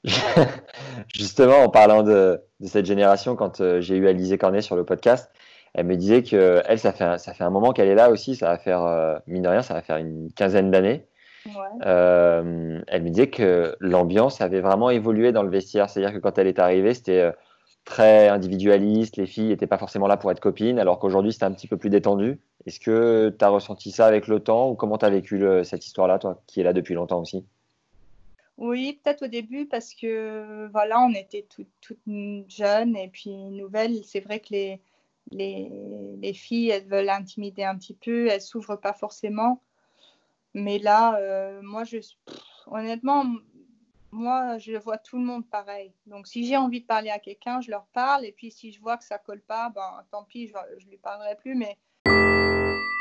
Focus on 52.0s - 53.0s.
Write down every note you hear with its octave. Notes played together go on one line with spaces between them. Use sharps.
F1 D6 B6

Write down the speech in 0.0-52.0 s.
Justement, en parlant de, cette génération, quand euh, j'ai eu Alizé Cornet sur le podcast, elle me disait que elle, ça fait un, ça fait un moment qu'elle est là aussi. Ça va faire euh, mine de rien, ça va faire une quinzaine d'années. Ouais. Euh, elle me disait que l'ambiance avait vraiment évolué dans le vestiaire. C'est-à-dire que quand elle est arrivée, c'était euh, très individualiste. Les filles n'étaient pas forcément là pour être copines, alors qu'aujourd'hui, c'était un petit peu plus détendu. Est-ce que tu as ressenti ça avec le temps ou comment tu as vécu le- cette histoire-là, toi, qui est là depuis longtemps aussi? Oui, peut-être au début parce que voilà, on était toutes toutes jeunes et puis nouvelles. C'est vrai que les, les, les filles, elles veulent intimider un petit peu, elles s'ouvrent pas forcément. Mais là, euh, moi, je, honnêtement, moi, je vois tout le monde pareil. Donc, si j'ai envie de parler à quelqu'un, je leur parle. Et puis, si je vois que ça colle pas, ben, tant pis, je, je lui parlerai plus. Mais